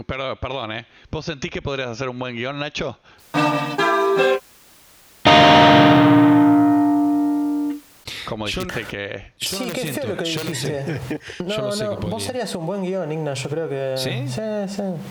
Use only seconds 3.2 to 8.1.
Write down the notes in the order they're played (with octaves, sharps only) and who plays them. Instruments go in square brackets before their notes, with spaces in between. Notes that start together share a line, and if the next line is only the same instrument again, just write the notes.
[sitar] C#3 A#3 D4
A3 E4 G4
G3 B3 C5
[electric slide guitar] D4 A#4 D#5 F5 A#5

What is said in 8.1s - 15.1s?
Como Yo- dijiste que. Yo sí, no lo qué siento, feo lo que yo no dijiste. sé. No, Yo no sé qué vos serías un buen guion, Igna, yo creo que. ¿Sí? Sí, sí.